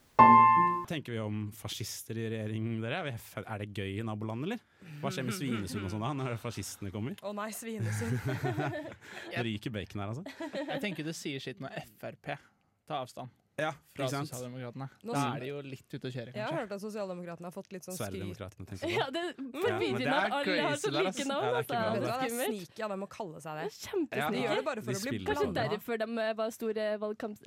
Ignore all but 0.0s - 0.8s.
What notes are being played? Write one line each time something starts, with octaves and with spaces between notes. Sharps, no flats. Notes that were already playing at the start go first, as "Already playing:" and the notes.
A#2 A5 C6
F3